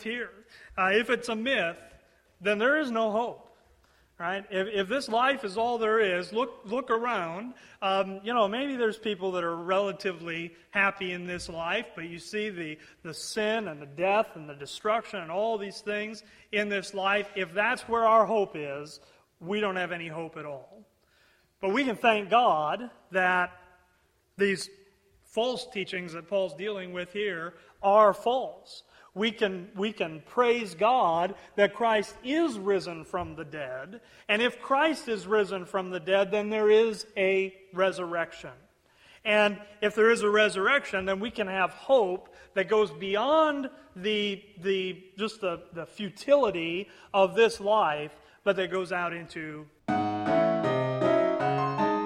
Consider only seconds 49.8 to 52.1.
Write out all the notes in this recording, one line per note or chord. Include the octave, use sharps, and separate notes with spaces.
G#2 F#5
E3 A3 C#4 E4 F#5
C3 D#5
F#3 C#4 E4 D#5
C#3 F#5
C6
G#3 D#4 A5